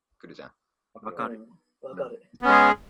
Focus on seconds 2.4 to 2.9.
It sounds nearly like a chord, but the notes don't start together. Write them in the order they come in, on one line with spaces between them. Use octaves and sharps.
B3 C#4 G#3 G#4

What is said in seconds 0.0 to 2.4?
くるじゃん。わかる。うんわかる。